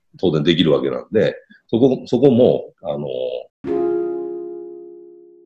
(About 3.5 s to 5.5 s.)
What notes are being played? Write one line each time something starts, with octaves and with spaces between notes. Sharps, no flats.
C#4 E4 F4 G#4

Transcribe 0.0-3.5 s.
当然できるわけなんで、そこ、そこも、あの、